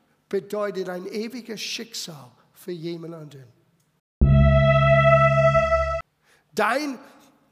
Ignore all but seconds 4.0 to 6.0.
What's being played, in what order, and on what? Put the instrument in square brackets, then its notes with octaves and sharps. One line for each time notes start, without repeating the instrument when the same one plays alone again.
[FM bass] C#2 [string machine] E5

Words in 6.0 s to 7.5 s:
Dein